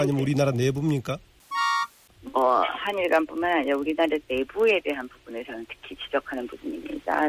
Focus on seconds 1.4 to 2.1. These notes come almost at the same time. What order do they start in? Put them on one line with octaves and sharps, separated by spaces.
C#6 A#5 F6 D6